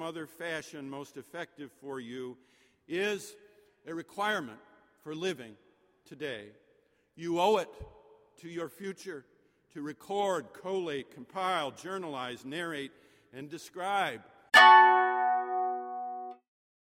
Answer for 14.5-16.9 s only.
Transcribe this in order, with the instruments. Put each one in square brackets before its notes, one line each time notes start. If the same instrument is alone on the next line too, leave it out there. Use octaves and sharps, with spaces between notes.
[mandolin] B3 D#4 F#4 A5